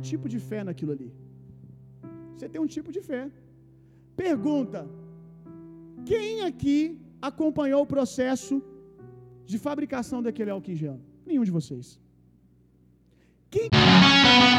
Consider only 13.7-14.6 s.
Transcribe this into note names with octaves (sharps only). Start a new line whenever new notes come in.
D2
F#2
C#4
B3
B3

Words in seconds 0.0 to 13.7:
tipo de fé naquilo ali. Você tem um tipo de fé. Pergunta: quem aqui acompanhou o processo de fabricação daquele álcool em gel? Nenhum de vocês. Quem